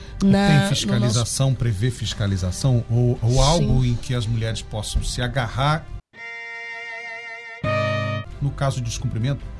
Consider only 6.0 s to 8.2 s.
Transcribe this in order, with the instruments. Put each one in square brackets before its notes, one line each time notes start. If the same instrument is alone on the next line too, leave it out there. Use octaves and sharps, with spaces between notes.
[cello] A#4 F5
[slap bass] G#2 C3 [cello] A#4 D5 [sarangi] D#5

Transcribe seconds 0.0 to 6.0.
na. Tem fiscalização, nosso... prevê fiscalização ou, ou algo em que as mulheres possam se agarrar